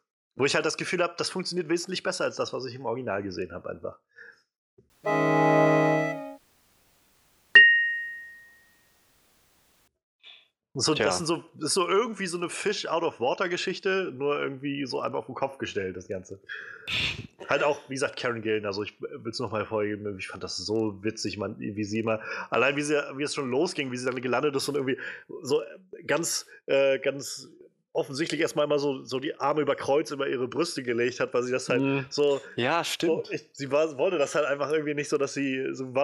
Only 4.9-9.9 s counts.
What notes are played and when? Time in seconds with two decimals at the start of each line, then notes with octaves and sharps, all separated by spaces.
5.06 D#3 G#3 C#4 D#5 E5
7.55 A#6 F7